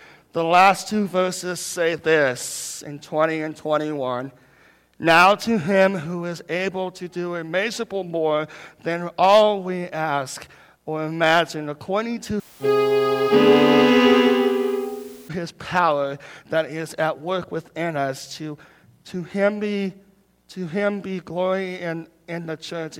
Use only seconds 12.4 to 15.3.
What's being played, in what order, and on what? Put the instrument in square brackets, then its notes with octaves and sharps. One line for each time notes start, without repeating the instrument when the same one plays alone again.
[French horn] C3 [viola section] G#4
[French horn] D3 [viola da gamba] B3 C4
[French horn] G4